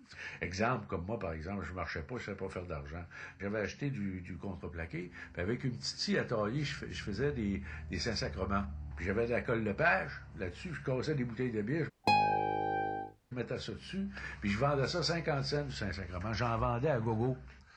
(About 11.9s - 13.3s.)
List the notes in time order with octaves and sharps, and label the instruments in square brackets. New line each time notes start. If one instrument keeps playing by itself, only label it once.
[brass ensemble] G#1 G5 [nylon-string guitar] G#5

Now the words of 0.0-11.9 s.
Exemple, comme moi, par exemple, je marchais pas, je savais pas faire d'argent. J'avais acheté du, contreplaqué, puis avec une petite scie à tailler, je, faisais des, des Saint-Sacrements. Puis j'avais de la colle de page là-dessus, je cassais des bouteilles de bière, je